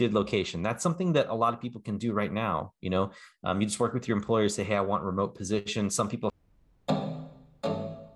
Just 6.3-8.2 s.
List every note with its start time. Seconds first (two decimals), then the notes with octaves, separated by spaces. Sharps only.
6.89 E2 C3 D#3 G3 B3
7.64 G2 E3 A3 C#4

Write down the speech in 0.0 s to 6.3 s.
did location. That's something that a lot of people can do right now. You know, um, you just work with your employer, say, "Hey, I want remote position." Some people